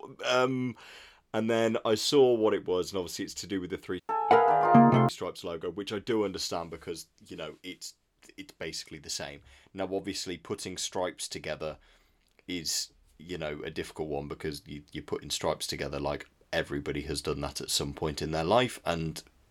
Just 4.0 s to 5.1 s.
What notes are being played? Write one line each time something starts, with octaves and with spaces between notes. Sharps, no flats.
A4 G#5
E4 G#4 A#4 B4 F5 F#5
D#3 D5
D#4 F4 D5
C#3 A#3
C3 A3 C6